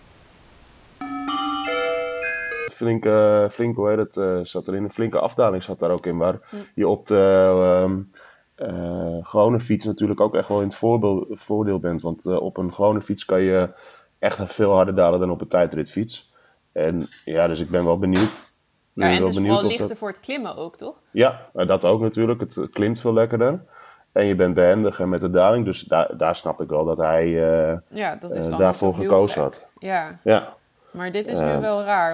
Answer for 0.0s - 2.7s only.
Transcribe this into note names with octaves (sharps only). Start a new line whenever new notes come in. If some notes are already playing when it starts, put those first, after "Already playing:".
C#4
D4 G5 D6 D#6 F#7 G7
B4 E5 F6 C7 E7
G6 G#6 C7 D#7
A#4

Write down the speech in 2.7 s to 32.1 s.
Flinke, flink, hoe heet het, uh, zat er in. Een flinke afdaling zat daar ook in. Waar hm. je op de um, uh, gewone fiets natuurlijk ook echt wel in het voordeel, voordeel bent. Want op een gewone fiets kan je echt veel harder dalen dan op een tijdritfiets. En ja, dus ik ben wel benieuwd. Ja, en het is vooral lichter dat... voor het klimmen ook, toch? Ja, dat ook natuurlijk. Het, het klimt veel lekkerder. En je bent behendiger met de daling. Dus daar, daar snap ik wel dat hij uh, ja, dat is uh, daarvoor gekozen had. Ja. ja. Maar dit is uh, nu wel raar.